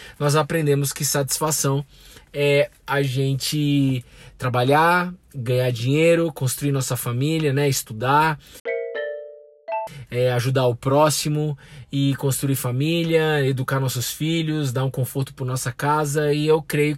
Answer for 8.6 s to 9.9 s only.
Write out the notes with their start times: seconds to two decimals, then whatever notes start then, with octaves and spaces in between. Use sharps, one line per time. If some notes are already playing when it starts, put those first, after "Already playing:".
8.65 A#4 C5 E5 B6 C#7
8.95 A4 D5 A6 A#6 G7
9.68 E5 A5